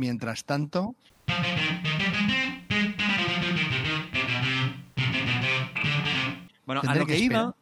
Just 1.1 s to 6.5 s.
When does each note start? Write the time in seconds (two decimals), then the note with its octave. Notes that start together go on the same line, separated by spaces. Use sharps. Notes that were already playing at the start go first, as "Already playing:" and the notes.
1.29 F3
1.43 F3
1.57 D#3
1.85 D#3
1.99 G3
2.13 G#3
2.29 C4
2.71 G#3
2.99 G#3
3.09 G3
3.18 F3
3.28 F3
3.42 F3
3.56 D#3
3.71 C3
3.85 D#3
4.14 C3
4.27 B2
4.42 C3
4.98 C3
5.13 C3
5.27 B2
5.42 C3
5.85 D3
6.05 D3
6.13 C3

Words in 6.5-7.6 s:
Bueno, a lo que, que iba,